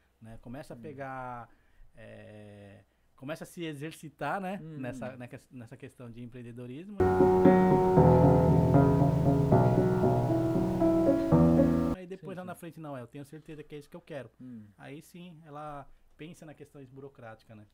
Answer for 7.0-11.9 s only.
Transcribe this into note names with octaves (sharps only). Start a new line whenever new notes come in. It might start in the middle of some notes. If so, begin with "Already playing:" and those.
Already playing: F#2 F#4
F#3
F#3
F#3
E1
C#3
E1
C#3
C#3
C#3
B1
F#3
B1
E4
F#3
E4
C#4
E2
C#4